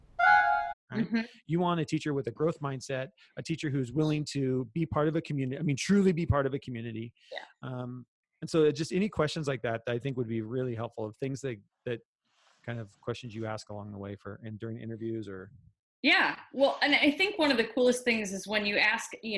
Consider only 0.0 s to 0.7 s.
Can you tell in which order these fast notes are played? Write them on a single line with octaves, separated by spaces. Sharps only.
F5 F#5 G#5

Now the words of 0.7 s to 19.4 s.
Right? Mm-hmm. You want a teacher with a growth mindset, a teacher who's willing to be part of a community. I mean, truly be part of a community. Yeah. Um, and so, just any questions like that, that I think would be really helpful. Of things that that kind of questions you ask along the way for and during interviews or yeah well and i think one of the coolest things is when you ask you